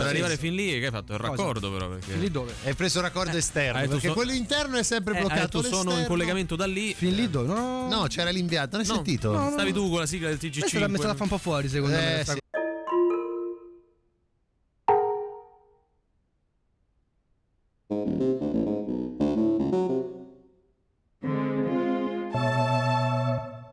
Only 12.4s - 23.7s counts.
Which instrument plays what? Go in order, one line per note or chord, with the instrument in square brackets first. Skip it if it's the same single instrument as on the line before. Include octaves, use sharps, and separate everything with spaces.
[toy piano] E4 A4 D5 D#5
F4 B5 C6
A4 A#4
[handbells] G#4 A#4 F#5 G5 A5 A#5
[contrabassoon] G#2
D#1
C3
D2
A1
G#2
B1
D2
A2
C#2
F#3
C3
[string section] D3 G#3 [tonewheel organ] C4
[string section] G#3 F4
[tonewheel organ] B2 C#5 E5 [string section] A5